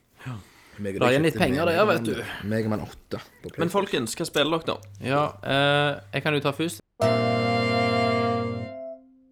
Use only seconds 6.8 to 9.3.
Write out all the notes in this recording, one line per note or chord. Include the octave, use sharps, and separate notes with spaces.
G2 A#2 A#3 C4 E5 F5